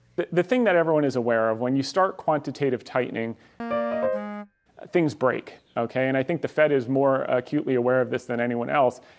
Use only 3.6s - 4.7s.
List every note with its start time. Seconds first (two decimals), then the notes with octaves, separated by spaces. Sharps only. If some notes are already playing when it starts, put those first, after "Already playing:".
Already playing: A#3
3.71 D5
3.91 D#5
4.03 C5
4.12 G#3